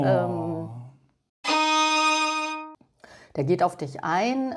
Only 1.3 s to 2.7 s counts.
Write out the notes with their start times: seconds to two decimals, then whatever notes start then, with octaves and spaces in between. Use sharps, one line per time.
1.44 D#4 D#6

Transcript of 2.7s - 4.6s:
der geht auf dich ein.